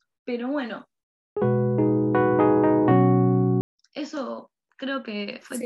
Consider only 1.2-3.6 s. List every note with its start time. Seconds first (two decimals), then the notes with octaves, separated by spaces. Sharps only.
1.37 G#4
1.41 B2 G#3 F#4 B4
1.78 D#4 G#4
2.15 F#4 B4
2.39 D#4 G#4
2.63 D#4
2.88 B2 F#3 C#4 F#4